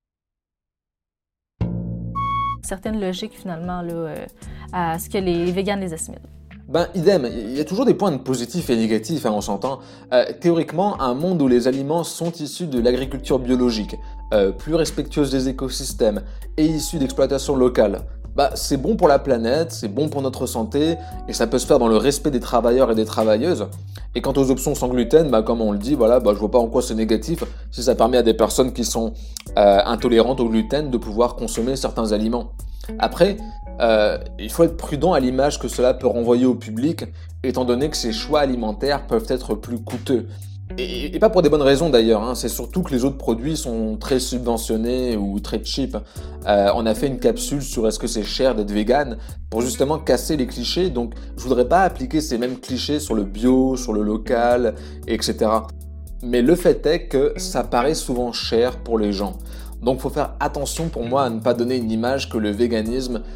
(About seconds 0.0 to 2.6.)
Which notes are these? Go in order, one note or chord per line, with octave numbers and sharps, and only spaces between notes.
A#1 A2 F3
C#6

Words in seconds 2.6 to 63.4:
certaine logique finalement là, euh, à ce que les véganes les assimilent. Ben, idem, il y a toujours des points positifs et négatifs, hein, on s'entend. Euh, théoriquement, un monde où les aliments sont issus de l'agriculture biologique, euh, plus respectueuse des écosystèmes et issus d'exploitation locale, bah, c'est bon pour la planète, c'est bon pour notre santé, et ça peut se faire dans le respect des travailleurs et des travailleuses. Et quant aux options sans gluten, bah, comme on le dit, voilà, bah, je vois pas en quoi c'est négatif si ça permet à des personnes qui sont euh, intolérantes au gluten de pouvoir consommer certains aliments. Après, euh, il faut être prudent à l'image que cela peut renvoyer au public, étant donné que ces choix alimentaires peuvent être plus coûteux. Et, pas pour des bonnes raisons d'ailleurs, hein. c'est surtout que les autres produits sont très subventionnés ou très cheap. Euh, on a fait une capsule sur est-ce que c'est cher d'être vegan pour justement casser les clichés, donc je voudrais pas appliquer ces mêmes clichés sur le bio, sur le local, etc. Mais le fait est que ça paraît souvent cher pour les gens. Donc faut faire attention pour moi à ne pas donner une image que le véganisme